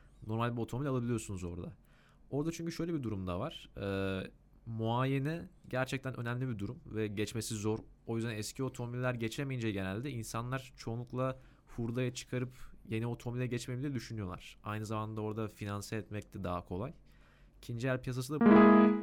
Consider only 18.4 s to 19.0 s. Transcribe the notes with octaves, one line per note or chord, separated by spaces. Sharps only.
G#3 A#3 E4 G#4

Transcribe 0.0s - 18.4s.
normal bir otomobil alabiliyorsunuz orada. Orada çünkü şöyle bir durum da var. Ee, muayene gerçekten önemli bir durum ve geçmesi zor. O yüzden eski otomobiller geçemeyince genelde insanlar çoğunlukla hurdaya çıkarıp yeni otomobile geçmeyi bile düşünüyorlar. Aynı zamanda orada finanse etmek de daha kolay. İkinci el piyasası da